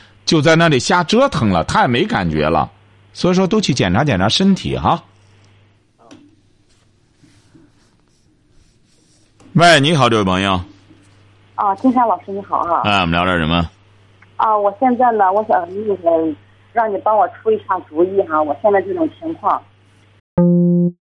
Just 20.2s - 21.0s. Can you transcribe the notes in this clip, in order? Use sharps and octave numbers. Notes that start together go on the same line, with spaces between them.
F3